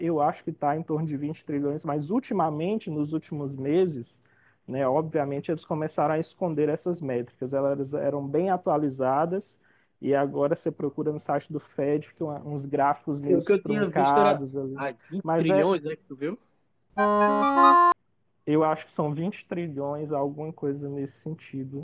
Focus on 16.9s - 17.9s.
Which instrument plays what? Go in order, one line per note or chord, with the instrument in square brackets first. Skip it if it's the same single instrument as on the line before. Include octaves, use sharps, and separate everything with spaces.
[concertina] G#3 G5
G#5
C#4
D6
F4
D#6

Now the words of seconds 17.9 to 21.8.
Eu acho que são 20 trilhões, alguma coisa nesse sentido.